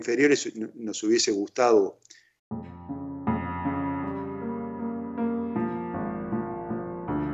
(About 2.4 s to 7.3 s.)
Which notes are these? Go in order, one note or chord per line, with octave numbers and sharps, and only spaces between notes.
F2
C#3
F2
C#3
G3
A#3
A#3
A#3
F3
G#1
F3
F3
D2